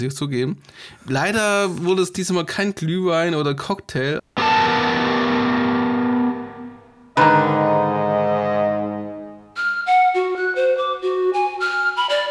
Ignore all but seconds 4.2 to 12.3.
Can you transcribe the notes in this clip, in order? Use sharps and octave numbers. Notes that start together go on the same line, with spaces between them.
B3 G4 A#4 A5
G#2 D3 D#3 A#3 B4 D#5
F6
F#5
F#4
F#6
C5
D6
F#4
G#5
F6
B5
D5